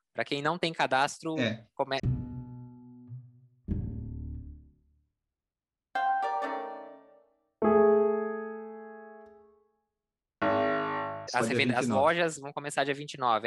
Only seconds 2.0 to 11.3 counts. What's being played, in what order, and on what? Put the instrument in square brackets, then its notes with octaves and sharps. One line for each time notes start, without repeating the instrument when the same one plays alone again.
[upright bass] B2
D1 D3
[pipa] C5 F5 G5
G4 A#4 D5
D#3 A3 C#4 D5
[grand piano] A3 G#4
[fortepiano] G#1